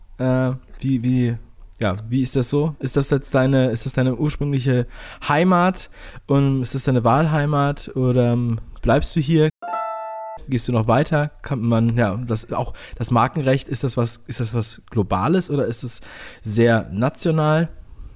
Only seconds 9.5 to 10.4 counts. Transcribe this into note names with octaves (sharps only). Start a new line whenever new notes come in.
F5
A5
E5